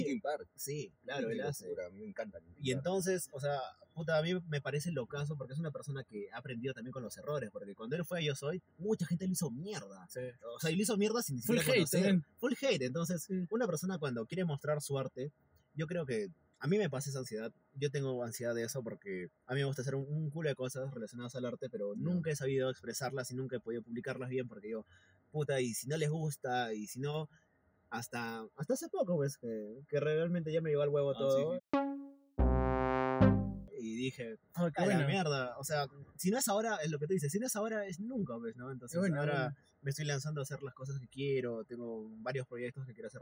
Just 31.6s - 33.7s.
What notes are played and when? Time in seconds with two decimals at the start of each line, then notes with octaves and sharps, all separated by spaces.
31.73 C#4
32.39 B1 C3
33.20 G#1 G3 C4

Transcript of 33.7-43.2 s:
sí, y dije, Ah, qué la mierda, o sea, si no es ahora, es lo que tú dices, si no es ahora, es nunca, pues, ¿no? Entonces, bueno, ahora bueno. me estoy lanzando a hacer las cosas que quiero, tengo varios proyectos que quiero hacer